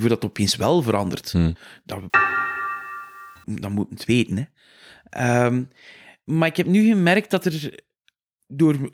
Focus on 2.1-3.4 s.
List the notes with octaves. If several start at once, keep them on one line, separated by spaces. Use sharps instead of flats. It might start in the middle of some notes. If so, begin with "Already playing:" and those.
D6 F6 G6 A6 A#6 E7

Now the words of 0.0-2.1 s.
voor dat het opeens wel verandert. Hmm. Dan,